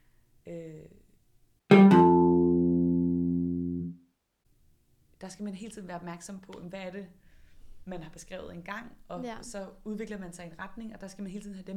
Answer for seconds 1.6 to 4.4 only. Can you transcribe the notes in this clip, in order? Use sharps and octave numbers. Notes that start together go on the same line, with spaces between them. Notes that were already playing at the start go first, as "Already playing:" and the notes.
G3
F2